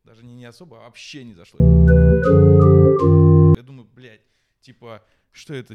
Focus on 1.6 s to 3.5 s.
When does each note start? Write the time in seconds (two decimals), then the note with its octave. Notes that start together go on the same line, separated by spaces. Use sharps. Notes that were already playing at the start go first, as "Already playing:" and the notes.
Already playing: D2 C3 E3
1.89 B4
2.25 F#2 D3 F3 G#4
2.63 G4
3.01 F#2 D#3 F4